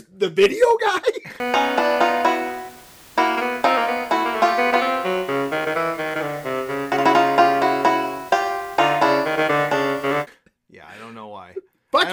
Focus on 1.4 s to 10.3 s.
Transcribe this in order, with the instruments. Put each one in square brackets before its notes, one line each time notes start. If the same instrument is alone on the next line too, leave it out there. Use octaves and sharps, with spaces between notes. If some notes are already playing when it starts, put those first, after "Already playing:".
Already playing: [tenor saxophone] B3
[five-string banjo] C#4 D#4
D4 E4
D#4 F4
E4 F#4
[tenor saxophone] A#3 [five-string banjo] E4 F#4
[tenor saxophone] A#3
B3
[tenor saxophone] C4 [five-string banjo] D#4 F4
[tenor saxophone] A#3
B3
[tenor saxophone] A3 [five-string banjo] E4 F#4
[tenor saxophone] A#3
A3
[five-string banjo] F4 G4
[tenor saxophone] B3
[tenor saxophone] B3 [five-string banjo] F4 G4
[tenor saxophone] C4
F#3
C#3
D#3
D#3
E3
D#3
D#3
D3
C3
C#3
[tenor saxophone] C#3 [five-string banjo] F#4
[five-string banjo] F4
E4 F#4
D#4 F4
F4 G4
E4 F#4
E4 F#4
F4 G4
[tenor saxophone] D3 [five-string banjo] D#4 F4
[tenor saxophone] C#3 [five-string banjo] D4 E4
[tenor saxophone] D#3
D#3
D3
[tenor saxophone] C#3 [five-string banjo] D4
[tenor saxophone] C#3
D3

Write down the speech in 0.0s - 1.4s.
The video guy?